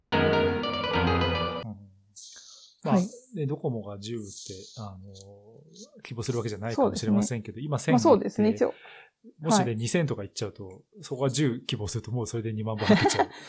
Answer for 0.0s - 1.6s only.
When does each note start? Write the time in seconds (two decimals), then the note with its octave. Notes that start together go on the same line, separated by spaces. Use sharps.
0.12 F#2 D#3 G#3 B3 A#4
0.33 A#4
0.63 D5
0.73 D5
0.84 B4
0.93 F2 F3 B3 A#4
1.07 G#4
1.21 B4
1.35 D5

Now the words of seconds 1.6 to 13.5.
うん まあ、はいね、ドコモが10って、あの、希望するわけじゃないかもしれませんけど、今1000まあそうですね、一応。応。もしね、はい2000とかいっちゃうと、そこが10希望するともうそれで2万本入ってちゃう。